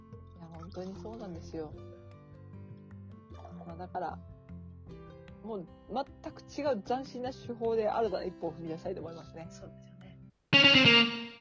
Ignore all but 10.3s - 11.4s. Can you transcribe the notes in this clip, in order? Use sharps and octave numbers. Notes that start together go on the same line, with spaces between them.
C#4
C#4
C4
A#3